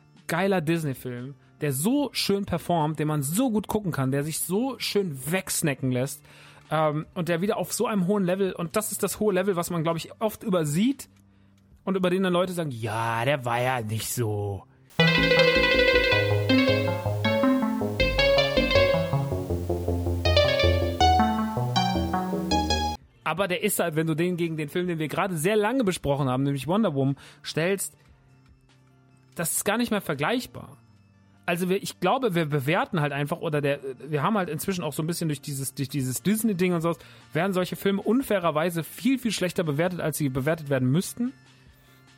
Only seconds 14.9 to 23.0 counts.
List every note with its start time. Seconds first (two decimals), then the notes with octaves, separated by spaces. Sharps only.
14.99 E3 B4
15.07 C5
15.15 B4
15.18 A1 C5
15.31 B4
15.37 E3 C5
15.47 B4
15.55 A1 C5
15.63 B4
15.71 C5
15.74 A1 B4
15.88 C5
15.93 A1 B4
16.04 C5
16.11 G#2 B4
16.31 G#2
16.49 C4 C5
16.58 C#5
16.68 G#2 C5
16.87 F3
17.05 G#2
17.24 A3 C#5
17.43 C4
17.62 A3
17.81 G#2
18.00 G1 C5
18.18 C#3 C#5
18.37 C#3 D5
18.57 G1 C5
18.71 C5
18.75 F#2 C#5
18.94 E3
19.13 C#3
19.32 F#2
19.50 F2
19.69 F2
19.88 F2
20.06 F2
20.25 F2 D#5
20.37 D5
20.44 C3 C#5
20.59 F2 D5
20.82 F2
21.01 E2 F#5
21.19 A3
21.38 A3
21.57 B2
21.76 F#3 G5
21.95 E2
22.13 F#3
22.33 E2
22.51 D#2 G#5
22.70 D#2 G#5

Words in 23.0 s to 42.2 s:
Aber der ist halt, wenn du den gegen den Film, den wir gerade sehr lange besprochen haben, nämlich Wonder Woman, stellst, das ist gar nicht mehr vergleichbar. Also wir, ich glaube, wir bewerten halt einfach, oder der, wir haben halt inzwischen auch so ein bisschen durch dieses, durch dieses Disney-Ding und sowas, werden solche Filme unfairerweise viel, viel schlechter bewertet, als sie bewertet werden müssten.